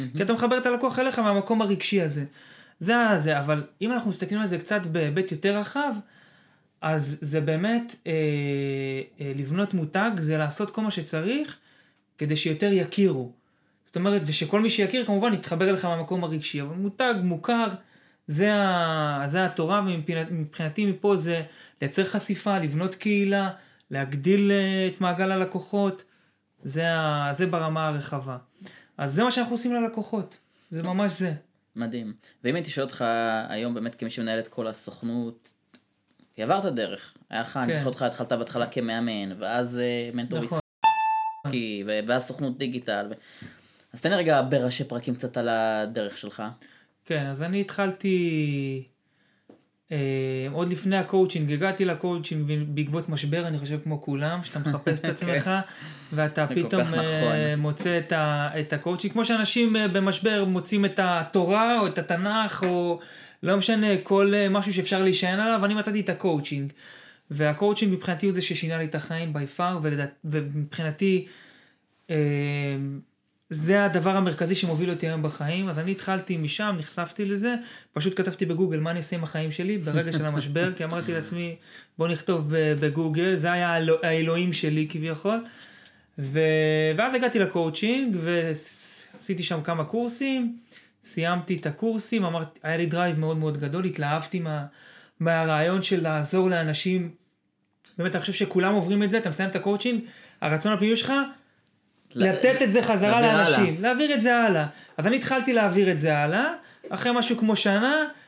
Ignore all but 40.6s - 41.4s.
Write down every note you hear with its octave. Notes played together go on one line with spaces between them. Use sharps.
A5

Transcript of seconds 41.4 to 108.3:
עסקי, ואז סוכנות דיגיטל. ו... אז תן לי רגע בראשי פרקים קצת על הדרך שלך. כן, אז אני התחלתי עוד לפני הקואוצ'ינג, הגעתי לקואוצ'ינג בעקבות משבר, אני חושב כמו כולם, שאתה מחפש את עצמך, ואתה פתאום אה, נכון. מוצא את, את הקואוצ'ינג, כמו שאנשים אה, במשבר מוצאים את התורה או את התנ"ך, או לא משנה, כל משהו שאפשר להישען עליו, אני מצאתי את הקואוצ'ינג. והקואוצ'ינג מבחינתי הוא זה ששינה לי את החיים by far, ומבחינתי אה, זה הדבר המרכזי שמוביל אותי היום בחיים, אז אני התחלתי משם, נחשפתי לזה, פשוט כתבתי בגוגל מה אני עושה עם החיים שלי? ברגע של המשבר, כי אמרתי לעצמי בוא נכתוב בגוגל, זה היה האלו- האלוהים שלי כביכול, ו... ואז הגעתי לקואוצ'ינג ועשיתי שם כמה קורסים, סיימתי את הקורסים, אמרתי, היה לי drive מאוד מאוד גדול, התלהבתי מה... מהרעיון של לעזור לאנשים, באמת אני חושב שכולם עוברים את זה, אתה מסיים את הקואוצ'ינג, הרצון הפנימי שלך לתת את זה חזרה לאנשים, הלאה. להעביר את זה הלאה. אז אני התחלתי להעביר את זה הלאה, אחרי משהו כמו שנה,